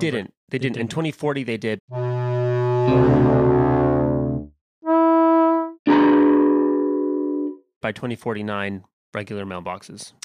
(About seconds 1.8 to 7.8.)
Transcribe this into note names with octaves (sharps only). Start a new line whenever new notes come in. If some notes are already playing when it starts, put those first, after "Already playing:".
B2
D2 C3
E4
D4 F#4 G#4 B4 A#5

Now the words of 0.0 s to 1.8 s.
didn't. They, They didn't. In didn't. 2040, they did.